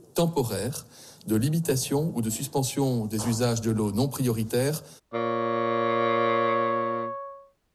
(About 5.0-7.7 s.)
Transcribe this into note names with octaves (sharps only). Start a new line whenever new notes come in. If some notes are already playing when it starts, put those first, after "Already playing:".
A#2 C#5